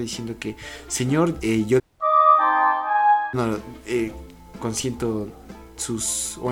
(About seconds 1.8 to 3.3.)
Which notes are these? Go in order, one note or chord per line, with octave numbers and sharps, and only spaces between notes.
D#5 D6
C4 D#4 G5 A5 C6
G#5